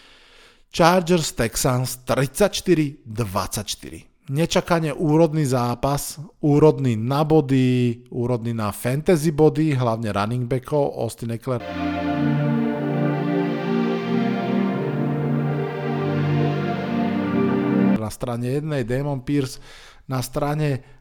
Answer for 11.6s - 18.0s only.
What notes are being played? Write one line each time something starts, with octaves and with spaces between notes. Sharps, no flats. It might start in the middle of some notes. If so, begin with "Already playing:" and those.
Already playing: F2 F3 D4 F4
D3 A#3 D4
F3 D4 G4
F3 A#3 G4
C3 G3 A#3 F4
F2 D3 A#3
D3 A#3 G4
G2 D3 A#3 F4
G2 F3 A#3 D4
C3 G3 A#3 D4 G4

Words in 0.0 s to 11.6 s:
Chargers Texans 34-24. Nečakane úrodný zápas, úrodný na body, úrodný na fantasy body, hlavne running backov, Austin Eckler